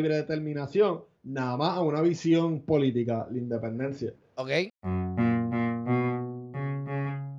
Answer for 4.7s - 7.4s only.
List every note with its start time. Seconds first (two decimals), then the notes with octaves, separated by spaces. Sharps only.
4.84 F#2
5.17 A#2
5.52 A#2
5.86 B2
6.54 C#3
6.87 C#3